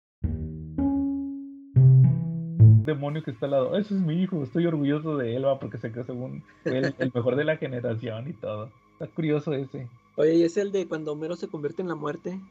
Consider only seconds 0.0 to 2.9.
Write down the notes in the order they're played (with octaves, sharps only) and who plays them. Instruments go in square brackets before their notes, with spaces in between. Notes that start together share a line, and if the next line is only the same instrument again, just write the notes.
[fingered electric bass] D#2
C#4
C3
E3
A2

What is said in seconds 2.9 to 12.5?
demonio que está al lado, ese es mi hijo, estoy orgulloso de él, va, porque se quedó según él, el mejor de la generación y todo. Está curioso ese. Oye, ¿y es el de cuando Homero se convierte en la muerte?